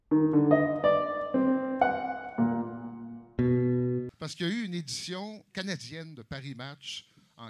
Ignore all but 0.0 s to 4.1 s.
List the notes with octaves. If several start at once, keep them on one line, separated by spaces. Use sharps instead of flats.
D#3
D3
D#5
D5
C4
F#5
A#2
B2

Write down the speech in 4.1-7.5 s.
parce qu'il y a eu une édition canadienne de Paris Match en